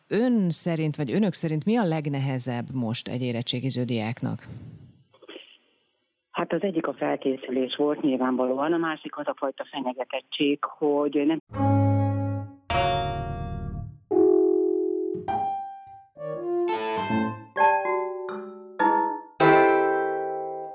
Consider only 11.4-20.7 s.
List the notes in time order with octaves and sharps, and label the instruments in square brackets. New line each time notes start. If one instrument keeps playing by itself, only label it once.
[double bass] G#2 C#4
[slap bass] D1 F#2 C#3 [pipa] F#3 A#3
[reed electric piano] E4 F#4 G#4
[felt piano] G5
[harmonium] D#3 C#5 D5
F4
[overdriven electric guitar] E4 A4 [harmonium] A5
[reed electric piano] G2 [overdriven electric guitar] C5
[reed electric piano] A2 C#4
[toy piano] G4 D5 G5 A5
F#4
E6
D#4 E4 G#4 B4 D#5 E6
[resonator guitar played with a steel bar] D#3 C4 E4 G4 A4 C5